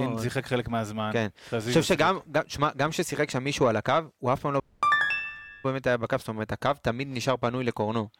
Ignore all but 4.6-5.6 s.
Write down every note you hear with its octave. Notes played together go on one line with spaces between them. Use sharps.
D6
A6
G#6
E7